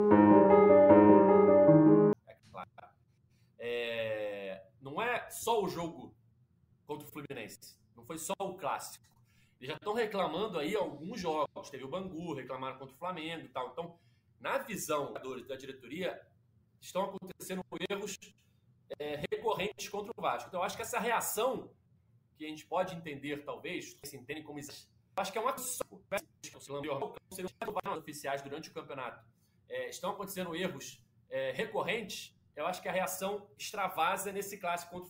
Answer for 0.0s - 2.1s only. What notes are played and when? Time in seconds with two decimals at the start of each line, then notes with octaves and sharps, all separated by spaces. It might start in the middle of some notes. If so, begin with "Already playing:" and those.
Already playing: G#3
0.11 G#2
0.31 G3
0.50 G#4
0.69 D4
0.89 G#2
1.09 G3
1.28 G#4
1.48 D4
1.67 D#3
1.86 G#3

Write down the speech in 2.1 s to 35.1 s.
é claro. É, não é só o jogo contra o Fluminense, não foi só o clássico. Eles já estão reclamando aí alguns jogos. Teve o Bangu, reclamaram contra o Flamengo e tal. Então, na visão da diretoria, estão acontecendo erros é, recorrentes contra o Vasco. Então, eu acho que essa reação, que a gente pode entender, talvez, se entende como isso, acho que é uma oficiais durante o campeonato é, estão acontecendo erros é, recorrentes, eu acho que a reação extravasa nesse clássico contra